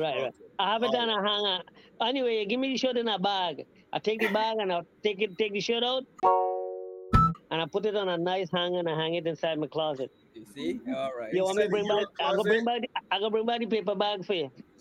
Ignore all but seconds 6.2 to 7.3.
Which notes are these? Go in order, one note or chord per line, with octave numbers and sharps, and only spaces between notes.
F#4 A#4 C#5
D#3 E3 E6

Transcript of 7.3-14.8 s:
and I put it on a nice hanger and I hang it inside my closet. You see? All right. You want me to bring in your back? I go closet? bring back. The, I go bring back the paper bag for you.